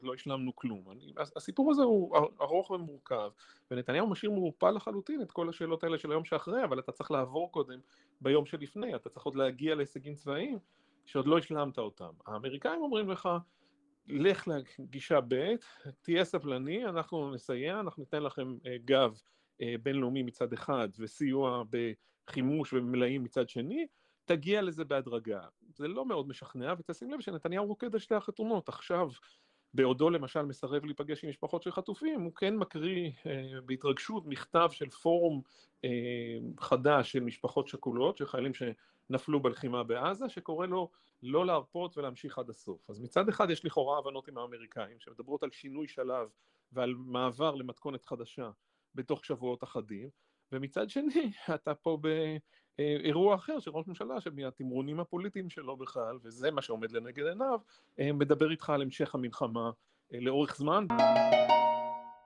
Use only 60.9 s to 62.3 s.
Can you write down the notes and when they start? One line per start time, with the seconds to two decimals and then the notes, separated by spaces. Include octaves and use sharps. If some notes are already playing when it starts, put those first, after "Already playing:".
Already playing: B2 A#3
60.99 E5 G#5
61.16 E5 G#5
61.32 D#5 F#5
61.49 F#5 A#5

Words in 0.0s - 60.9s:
לא השלמנו כלום. אני, הסיפור הזה הוא ארוך ומורכב, ונתניהו משאיר מעורפל לחלוטין את כל השאלות האלה של היום שאחרי, אבל אתה צריך לעבור קודם ביום שלפני, אתה צריך עוד להגיע להישגים צבאיים שעוד לא השלמת אותם. האמריקאים אומרים לך, לך לגישה ב', תהיה סבלני, אנחנו נסייע, אנחנו ניתן לכם אה, גב בינלאומי מצד אחד וסיוע בחימוש ומלאים מצד שני, תגיע לזה בהדרגה. זה לא מאוד משכנע, ותשים לב שנתניהו רוקד על שתי החתונות. עכשיו, בעודו למשל מסרב להיפגש עם משפחות של חטופים, הוא כן מקריא אה, בהתרגשות מכתב של פורום אה, חדש של משפחות שכולות, של חיילים שנפלו בלחימה בעזה, שקורא לו לא להרפות ולהמשיך עד הסוף. אז מצד אחד יש לכאורה הבנות עם האמריקאים, שמדברות על שינוי שלב ועל מעבר למתכונת חדשה. בתוך שבועות אחדים, ומצד שני אתה פה באירוע אחר של ראש ממשלה שמהתמרונים הפוליטיים שלו בכלל, וזה מה שעומד לנגד עיניו, אה, מדבר איתך על המשך המלחמה. אה, לאורך זמן